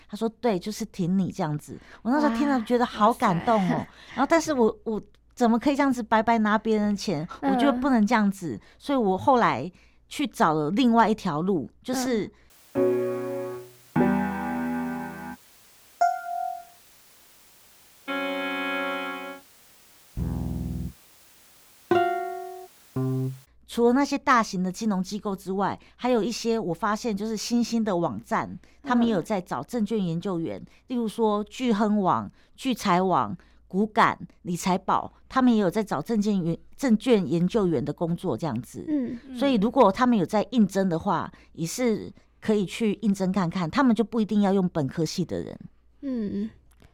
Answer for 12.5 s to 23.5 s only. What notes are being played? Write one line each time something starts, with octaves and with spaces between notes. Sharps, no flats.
B2 C#4
E2 G3
F5 F#5
F#3 C4 C#4
B1 E2
F4 F#4 F5
C3